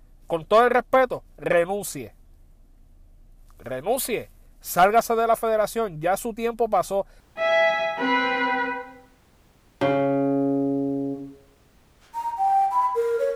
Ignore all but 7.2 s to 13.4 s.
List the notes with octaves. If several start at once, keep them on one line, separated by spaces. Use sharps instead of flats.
E5 G#5
C4 B4
C#3
A#5
G5
B5
A#4
C#5